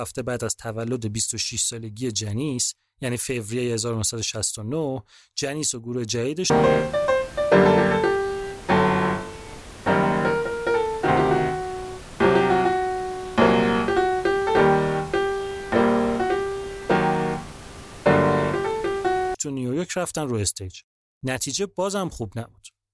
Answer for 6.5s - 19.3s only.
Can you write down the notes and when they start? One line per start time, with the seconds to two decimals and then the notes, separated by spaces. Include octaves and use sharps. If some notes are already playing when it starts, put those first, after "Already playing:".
Already playing: D2 C3 D#3 G3 A#3
6.63 C5
6.93 D5
7.08 C5
7.37 D5
7.52 F#2 D3 G3 A#3 G4
7.65 A4
7.78 G4
7.91 A4
8.04 G4
8.69 G1 F#2 F#3 A4
9.86 F#1 F#2 D#3 G3 A#3 A#4
10.25 A#4
10.45 A#4
10.67 A#4
10.74 A4
11.03 D2 C3 D#3 F#4
11.17 G4
11.31 F#4
12.20 C2 C3 F#3 G4
12.35 G4
12.50 F#4
12.65 F#4
13.38 C2 A#2 F#3 A#3
13.88 G4
13.96 F#4
14.25 G4
14.47 A4
14.55 D#2 D#3 G3 G4
15.13 G4
15.72 A#1 A#2 G3 A#3
16.20 F#4
16.30 G4
16.90 D#2 D#3 F#3 A#3
18.06 G1 G2 D3 F#3 A#3
18.53 G4
18.64 A4
18.84 G4
19.05 F#4